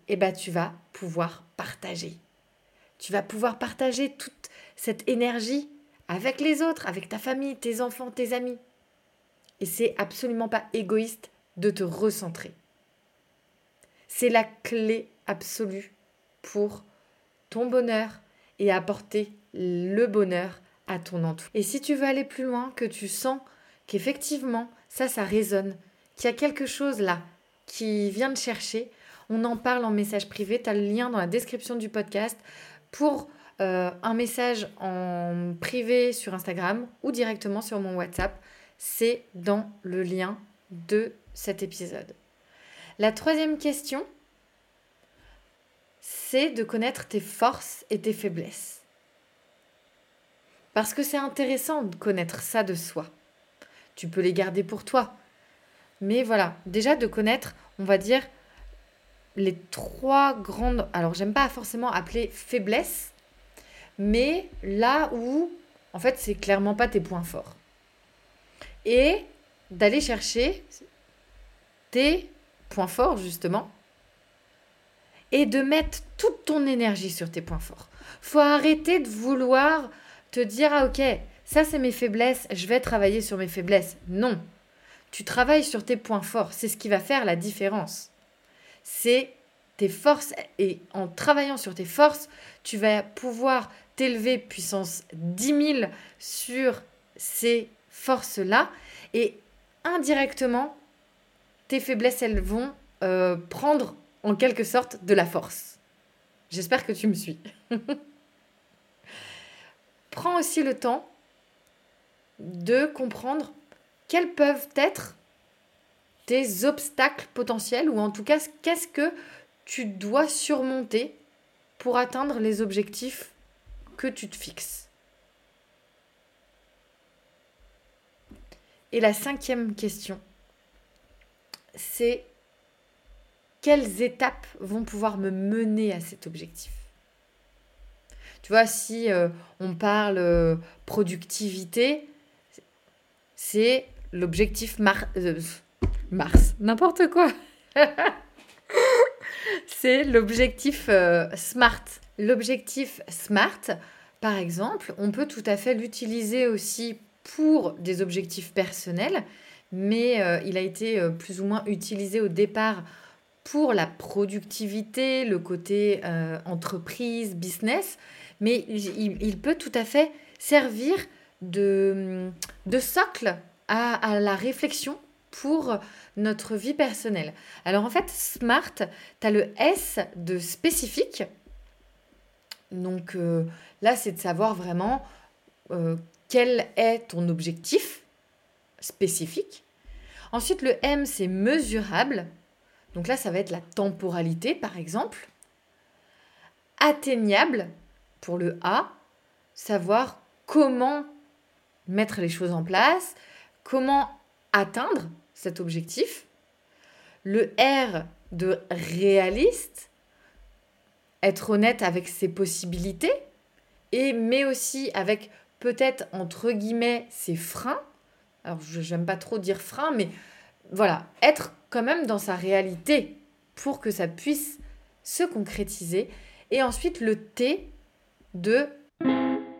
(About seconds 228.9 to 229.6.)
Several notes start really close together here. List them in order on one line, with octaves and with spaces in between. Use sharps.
E4 C4 G#4